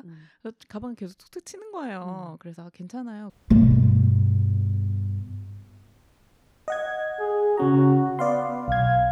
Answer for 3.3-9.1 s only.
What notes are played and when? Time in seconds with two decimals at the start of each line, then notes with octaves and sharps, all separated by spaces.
3.50 G2 B2
6.68 D#5 F#5 G#6
7.20 G#4
7.57 C#3 C#4 F#4 A#5
8.19 B3 D5 F5 C6
8.68 B1 F5 G#6